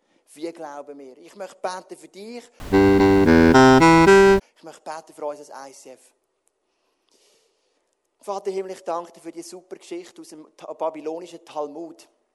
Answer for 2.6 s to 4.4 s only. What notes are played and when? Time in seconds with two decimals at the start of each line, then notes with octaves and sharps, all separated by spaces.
2.72 G2
2.99 G2
3.25 E2
3.54 C3
3.80 E3
4.06 G3